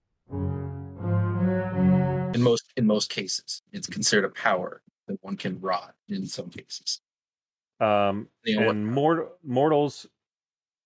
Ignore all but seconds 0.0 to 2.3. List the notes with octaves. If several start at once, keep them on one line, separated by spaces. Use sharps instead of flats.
F#2 C#3
G#2 F3
F#3
F#2 C#3 F#3